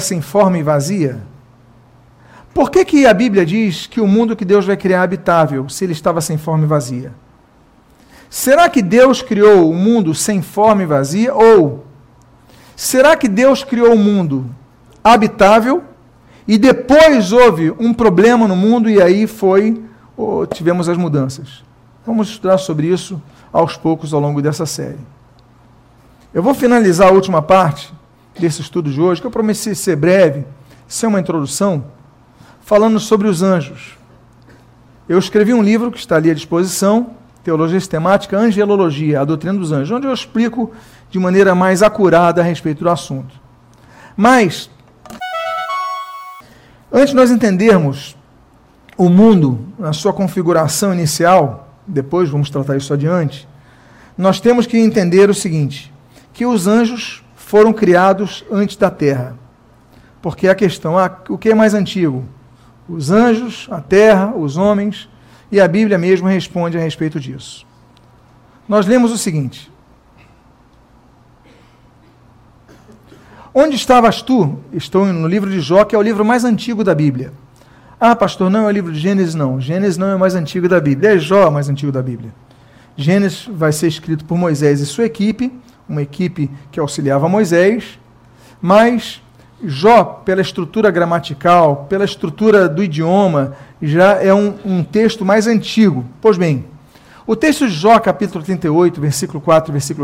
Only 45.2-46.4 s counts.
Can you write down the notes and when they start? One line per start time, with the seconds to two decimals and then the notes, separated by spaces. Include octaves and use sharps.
45.21 F#5
45.33 E5
45.45 F#5
45.57 F#5
45.69 C#6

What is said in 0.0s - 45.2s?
sem forma e vazia? Por que, que a Bíblia diz que o mundo que Deus vai criar é habitável se ele estava sem forma e vazia? Será que Deus criou o mundo sem forma e vazia? Ou será que Deus criou o mundo habitável e depois houve um problema no mundo e aí foi, tivemos as mudanças? Vamos estudar sobre isso aos poucos ao longo dessa série. Eu vou finalizar a última parte desse estudo de hoje, que eu prometi ser breve, ser uma introdução, falando sobre os anjos. Eu escrevi um livro que está ali à disposição, Teologia Sistemática, Angelologia, a doutrina dos anjos, onde eu explico de maneira mais acurada a respeito do assunto. Mas,